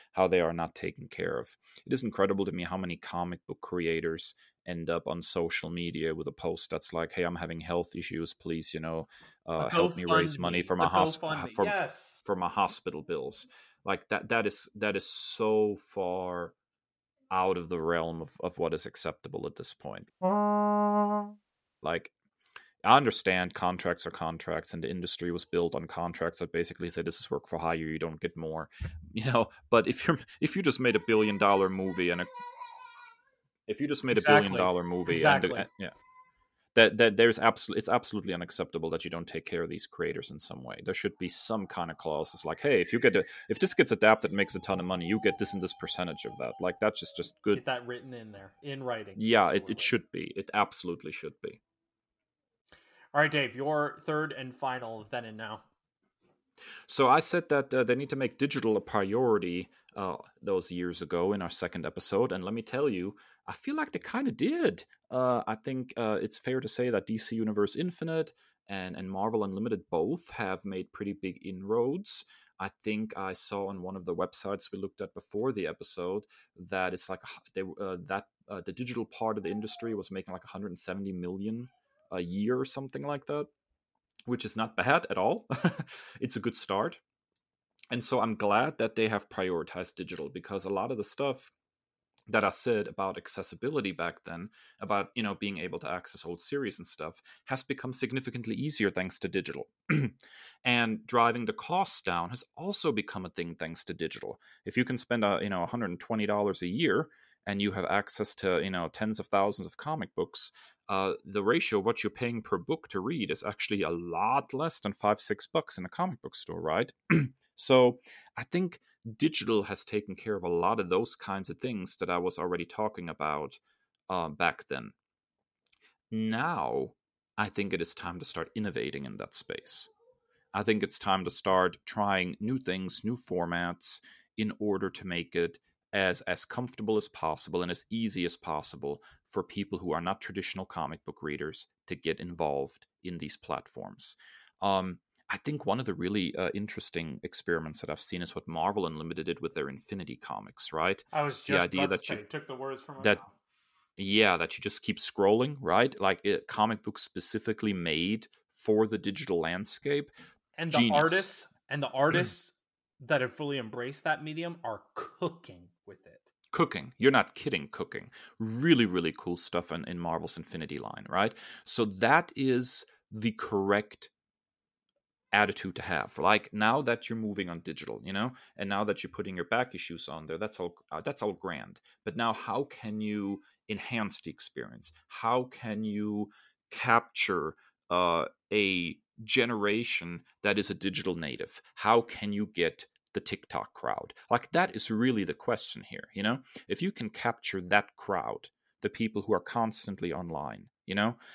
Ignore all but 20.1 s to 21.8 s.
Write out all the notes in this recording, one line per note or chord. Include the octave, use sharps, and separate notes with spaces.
F#3
G#3